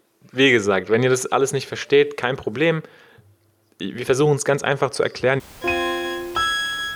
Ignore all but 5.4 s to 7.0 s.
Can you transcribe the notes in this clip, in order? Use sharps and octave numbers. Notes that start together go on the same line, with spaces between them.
C4 F4 G#6 D#7
E6 G#6